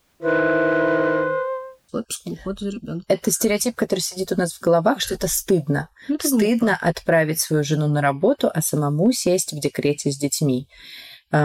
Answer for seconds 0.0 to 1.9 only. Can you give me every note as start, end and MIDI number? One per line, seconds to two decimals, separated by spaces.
0.23 1.35 51
0.23 1.27 64
0.23 1.41 71
0.23 1.72 72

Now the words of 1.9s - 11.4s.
в отпуск по уходу за ребенком. Это стереотип, который сидит у нас в головах, что это стыдно. Ну, это Стыдно отправить свою жену на работу, а самому сесть в декрете с детьми.